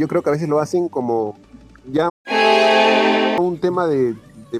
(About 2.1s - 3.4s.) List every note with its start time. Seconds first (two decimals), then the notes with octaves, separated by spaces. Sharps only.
2.29 A3 C4 D#4 G4 G#4 G#5